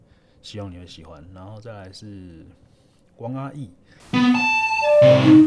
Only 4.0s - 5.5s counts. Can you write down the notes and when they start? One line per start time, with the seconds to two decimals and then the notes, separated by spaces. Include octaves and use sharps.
4.14 B3
4.35 A5
4.82 D5
5.02 A2 C3
5.23 D#4